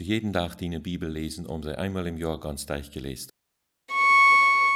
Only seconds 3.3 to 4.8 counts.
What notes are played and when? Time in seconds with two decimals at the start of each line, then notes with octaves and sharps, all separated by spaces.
3.94 C#6